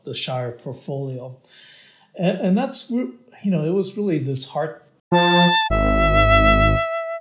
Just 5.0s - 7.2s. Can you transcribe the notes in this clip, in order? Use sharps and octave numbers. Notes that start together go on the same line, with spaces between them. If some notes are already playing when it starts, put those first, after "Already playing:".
F3 A5
G#1 E5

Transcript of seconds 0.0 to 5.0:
the Shire portfolio? And, and that's you know, it was really this heart